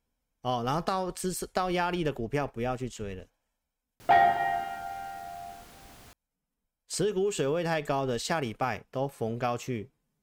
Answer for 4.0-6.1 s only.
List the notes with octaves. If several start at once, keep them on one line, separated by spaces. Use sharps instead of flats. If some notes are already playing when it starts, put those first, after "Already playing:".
F5 G5 A#6